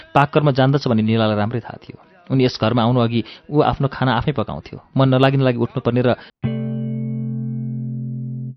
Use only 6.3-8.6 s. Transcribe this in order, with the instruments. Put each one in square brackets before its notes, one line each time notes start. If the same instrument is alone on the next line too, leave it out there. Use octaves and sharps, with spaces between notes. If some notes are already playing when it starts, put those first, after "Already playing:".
[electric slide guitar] C3 A3 A4 D5